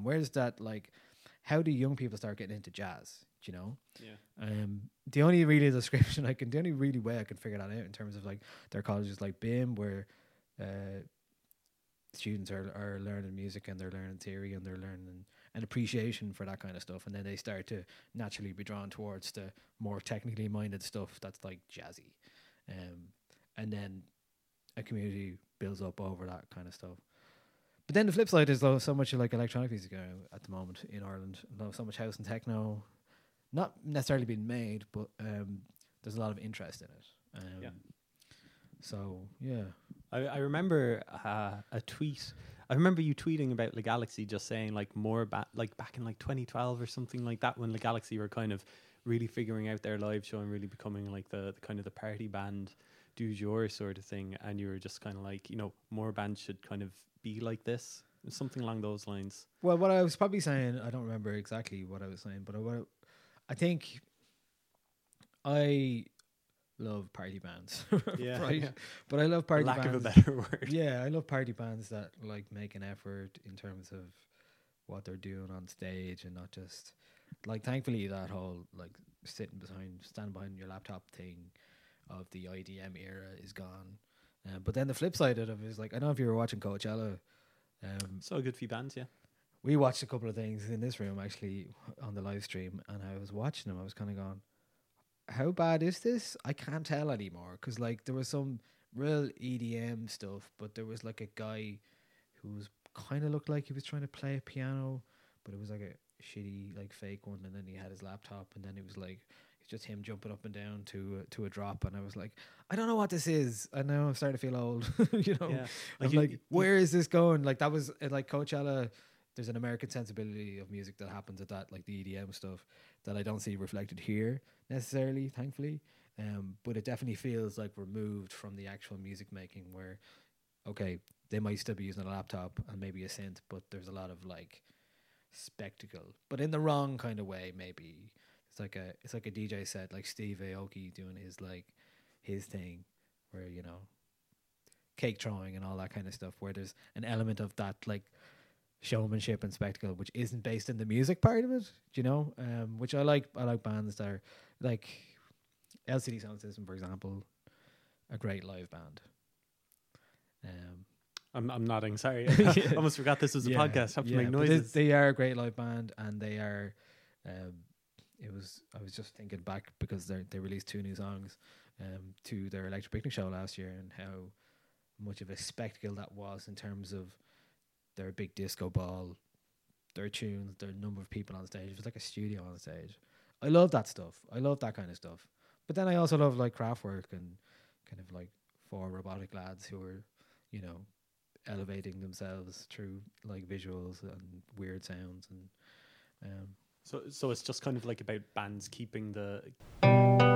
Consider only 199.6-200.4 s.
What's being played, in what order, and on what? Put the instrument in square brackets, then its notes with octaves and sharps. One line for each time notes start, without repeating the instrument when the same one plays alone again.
[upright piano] B2 [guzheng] G3
[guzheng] B3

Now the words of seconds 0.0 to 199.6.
Where does that like? How do young people start getting into jazz? Do you know? Yeah. Um, the only really description I can, the only really way I can figure that out in terms of like their colleges like BIMM, where uh, students are are learning music and they're learning theory and they're learning an appreciation for that kind of stuff, and then they start to naturally be drawn towards the more technically minded stuff that's like jazzy. Um, and then a community builds up over that kind of stuff. But then the flip side is though so much like electronic music uh, at the moment in Ireland, though so much house and techno, not necessarily being made, but um, there's a lot of interest in it. Um, Yeah. So yeah, I, I remember uh, a tweet. I remember you tweeting about Le Galaxie, just saying like more back, like back in like 2012 or something like that, when Le Galaxie were kind of really figuring out their live show and really becoming like the, the kind of the party band du jour sort of thing. And you were just kind of like, you know, more bands should kind of be like this, something along those lines. Well, what I was probably saying, I don't remember exactly what I was saying, but I, what I think I love party bands, Yeah, right? yeah. But I love party lack bands. of a better word. yeah, I love party bands that like make an effort in terms of what they're doing on stage and not just like. Thankfully, that whole like sitting behind, standing behind your laptop thing of the IDM era is gone. Um, but then the flip side of it is like I don't know if you were watching Coachella. Um, So good for bands, yeah. we watched a couple of things in this room actually on the live stream, and I was watching them. I was kind of going, "How bad is this? I can't tell anymore." Because like there was some real EDM stuff, but there was like a guy who was kind of looked like he was trying to play a piano, but it was like a shitty like fake one, and then he had his laptop, and then it was like it's just him jumping up and down to a, to a drop, and I was like, I don't know what this is. I know I'm starting to feel old, you know. Yeah. I'm you- like, where is this going? Like that was uh, like Coachella. There's an American sensibility of music that happens at that, like the EDM stuff, that I don't see reflected here necessarily, thankfully. Um, but it definitely feels like removed from the actual music making, where okay, they might still be using a laptop and maybe a synth, but there's a lot of like spectacle, but in the wrong kind of way. Maybe it's like a it's like a DJ set, like Steve Aoki doing his like his thing, where you know cake throwing and all that kind of stuff where there's an element of that like showmanship and spectacle which isn't based in the music part of it do you know um which i like i like bands that are like lcd sound system for example a great live band um I'm, I'm nodding. Sorry. I almost forgot this was a yeah, podcast. I have to yeah, make but they- noises. They, are a great live band, and they are. Um, it was. I was just thinking back because they they released two new songs um, to their electric picnic show last year and how much of a spectacle that was in terms of their big disco ball, their tunes, their number of people on stage. It was like a studio on stage. I love that stuff. I love that kind of stuff. But then I also love like Kraftwerk and kind of like four robotic lads who are, you know, elevating themselves through like visuals and weird sounds and um So so it's just kind of like about bands keeping the